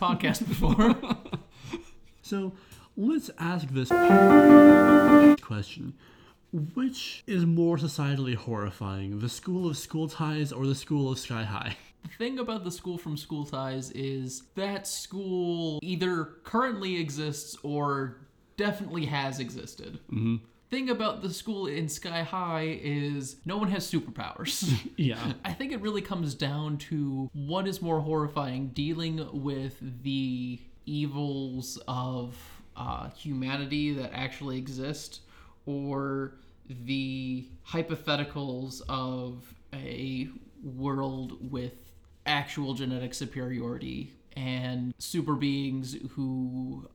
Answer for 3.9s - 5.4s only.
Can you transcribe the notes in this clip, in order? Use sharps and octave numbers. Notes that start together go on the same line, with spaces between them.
F4
G3
D4
D4
D4
D4
D4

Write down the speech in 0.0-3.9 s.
podcast before. So let's ask this